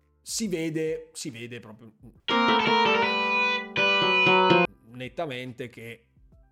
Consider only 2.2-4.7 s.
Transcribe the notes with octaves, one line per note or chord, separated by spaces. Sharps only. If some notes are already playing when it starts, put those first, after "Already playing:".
A#3 C4 A#4
A3 B3
A4
A3 B3 A#4
G3 A4
A#4
B4
G3 B4
F#3
F#3
F3